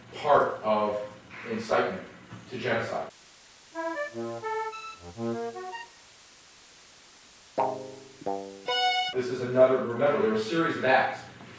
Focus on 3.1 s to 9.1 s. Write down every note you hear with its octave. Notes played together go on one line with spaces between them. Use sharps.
E4
D5
A#2
A4
E6
F2
A#2
A#3
F#4
A#5
G#2 C3
G2
B4 F#5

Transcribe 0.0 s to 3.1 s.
part of incitement to genocide.